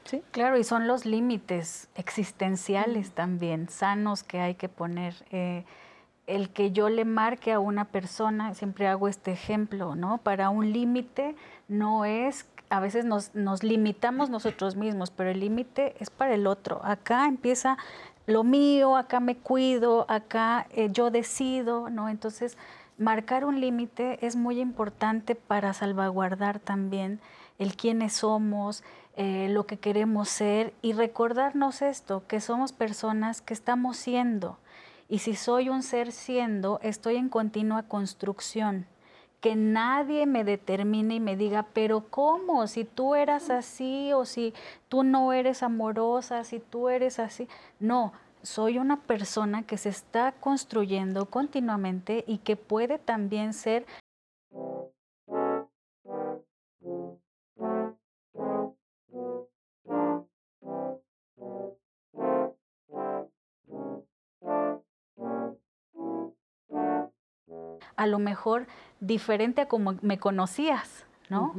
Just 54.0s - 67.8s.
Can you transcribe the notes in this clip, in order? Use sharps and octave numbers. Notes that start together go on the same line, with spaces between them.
C3 E3 G3 C4
B2 G#3 C#4 F#4 A4
D#3 G3 B3
F2 C#3 F3
A2 F#3 A3 C4
A2 E3 G#3 C4
A#2 F#3 B3
G#2 F3 A#3 D4
G2 E3 G3 C4
C2 B2 G3
D#3 F#3 A3 C4 F4
D3 G3 C4 E4
C#2 C3 D#3 G#3 C#4
F3 A3 D4
C2 A#2 G3 A#3 C#4
B2 G3 A#3 C#4 E4
A#2 F#3 A3 D4 F#4
E2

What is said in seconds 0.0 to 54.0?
¿Sí? Claro, y son los límites existenciales también, sanos que hay que poner. Eh, el que yo le marque a una persona, siempre hago este ejemplo, ¿no? Para un límite no es, a veces nos, nos limitamos nosotros mismos, pero el límite es para el otro. Acá empieza lo mío, acá me cuido, acá eh, yo decido, ¿no? Entonces, marcar un límite es muy importante para salvaguardar también el quiénes somos, eh, lo que queremos ser y recordarnos esto, que somos personas que estamos siendo. Y si soy un ser siendo, estoy en continua construcción. Que nadie me determine y me diga, pero ¿cómo? Si tú eras así o si tú no eres amorosa, si tú eres así. No, soy una persona que se está construyendo continuamente y que puede también ser